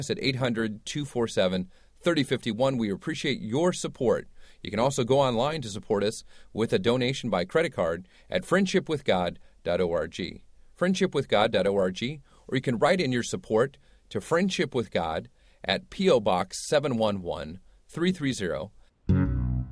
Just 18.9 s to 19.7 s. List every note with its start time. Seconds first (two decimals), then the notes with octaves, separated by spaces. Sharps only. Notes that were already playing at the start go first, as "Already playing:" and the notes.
19.09 F#2 C#3
19.26 B1